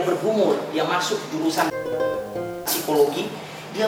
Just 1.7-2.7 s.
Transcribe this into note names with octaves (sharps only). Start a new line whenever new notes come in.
D#3 C5
B4
D#3
C5
G#2
F3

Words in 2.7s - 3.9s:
psikologi dia